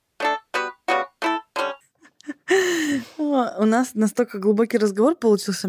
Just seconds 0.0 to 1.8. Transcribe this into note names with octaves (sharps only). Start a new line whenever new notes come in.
A3 D4 A4
G3 B3 F#4 B4
C#3 G3 B3 F#4
A3 E4 A4
D3 G3 C#4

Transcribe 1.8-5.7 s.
У нас настолько глубокий разговор получился.